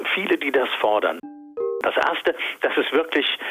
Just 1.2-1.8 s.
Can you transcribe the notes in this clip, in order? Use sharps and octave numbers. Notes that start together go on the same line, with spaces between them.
D4
G4 A#4